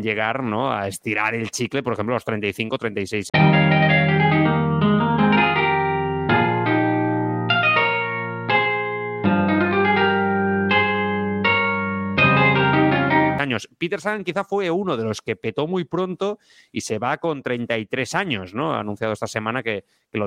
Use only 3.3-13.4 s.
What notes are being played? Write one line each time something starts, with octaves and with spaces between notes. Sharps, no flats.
F2 D#3 G3 D#5 G5
C#5 F5
D#5 G5
D#5
C#5 F5
G4
G#4
D#4 G4
A#3
G#3
A#3
G#3 C4
A#4
F4 G#4
G4 A#4
A#2 F3 F4 G#4
D#4 G4
F5
D#5
A#4 C#5
G#4 C5
G2 F3
D#4
F4
G4
G#4
G4 A#4
G#4 C5
A#4 C#5
F2 C#3 G3 C5 D#5
G#4 C5
G4 A#4
D#4 G4
C#4 F4
D#4 G4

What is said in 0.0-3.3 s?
llegar, ¿no? A estirar el chicle, por ejemplo, a los 35, 36